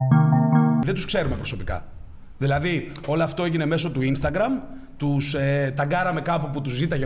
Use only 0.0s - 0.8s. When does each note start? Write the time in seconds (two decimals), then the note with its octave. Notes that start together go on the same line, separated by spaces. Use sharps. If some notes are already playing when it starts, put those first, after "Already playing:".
Already playing: C3
0.11 D#3 A#3
0.32 C3
0.52 D#3 A#3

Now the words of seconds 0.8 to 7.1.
δεν τους ξέρουμε προσωπικά. Δηλαδή, όλο αυτό έγινε μέσω του Instagram, τους ε, ταγκάραμε κάπου που τους ζήταγε